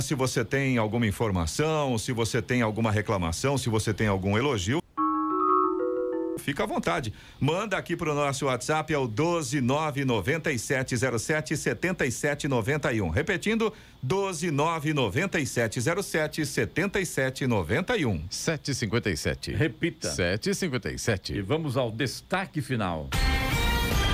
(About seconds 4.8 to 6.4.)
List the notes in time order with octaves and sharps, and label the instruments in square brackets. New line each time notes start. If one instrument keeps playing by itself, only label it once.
[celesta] D#4 C#6 E6
D#4
F#4 E6
D#6
F#4 C#6 E6
E4
B4
B4
E4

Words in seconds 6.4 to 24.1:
fica à vontade. Manda aqui pro nosso WhatsApp, é o 1299707 7791. Repetindo, 1299707 7791. 757. Repita. 757. E vamos ao destaque final.